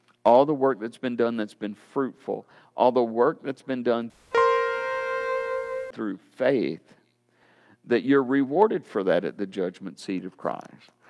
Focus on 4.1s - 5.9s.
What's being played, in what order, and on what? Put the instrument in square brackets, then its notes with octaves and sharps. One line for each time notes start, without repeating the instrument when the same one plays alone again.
[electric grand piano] A#4 C6 [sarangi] C5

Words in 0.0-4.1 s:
all the work that's been done that's been fruitful, all the work that's been done